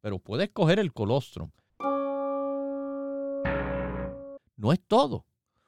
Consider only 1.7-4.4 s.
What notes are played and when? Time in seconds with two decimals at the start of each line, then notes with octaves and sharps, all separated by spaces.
1.80 C#4 D6
3.45 B1 E2 C#3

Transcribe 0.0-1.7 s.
Pero puede escoger el colostrum,